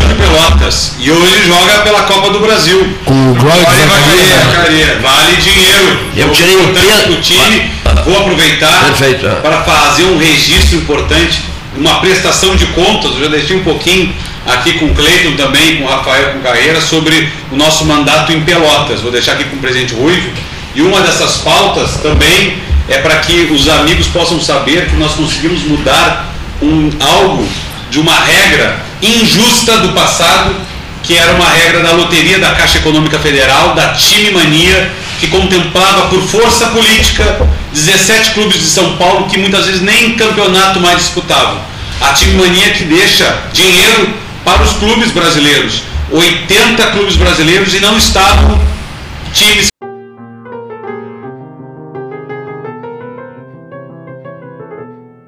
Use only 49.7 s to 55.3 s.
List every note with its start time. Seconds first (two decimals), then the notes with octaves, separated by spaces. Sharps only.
49.81 A#2 G4
50.17 A#2
50.45 B4
50.52 A#2 A#4
50.70 A4
50.83 G4
50.87 A#2 G#4
51.23 C3 G4
51.40 D#3
51.59 C3
51.76 D#3
51.94 C3 G4
52.11 D#3 G#4
52.29 C3 G#4
52.47 D#3 G#4
52.64 B2 A4
52.83 A#4
53.00 B2 B4
53.18 C5
53.36 C3
53.53 E3
53.71 C3 C#5
53.90 E3
54.07 C3 C5
54.24 E3 C#5
54.42 C3 B4
54.60 E3 A4
54.71 G#4
54.78 B2 A4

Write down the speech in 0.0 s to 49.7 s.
de Pelotas. E hoje joga pela Copa do Brasil. Com o Glória vale, vale dinheiro. Eu tirei o tempo do time, vou aproveitar Perfeito. para fazer um registro importante, uma prestação de contas, eu já deixei um pouquinho aqui com o Cleiton também, com o Rafael com Carreira, sobre o nosso mandato em Pelotas. Vou deixar aqui com o presidente Ruivo. E uma dessas pautas também é para que os amigos possam saber que nós conseguimos mudar um, algo de uma regra injusta do passado, que era uma regra da loteria da Caixa Econômica Federal, da time mania, que contemplava por força política 17 clubes de São Paulo que muitas vezes nem campeonato mais disputavam. A time mania que deixa dinheiro para os clubes brasileiros. 80 clubes brasileiros e não estavam times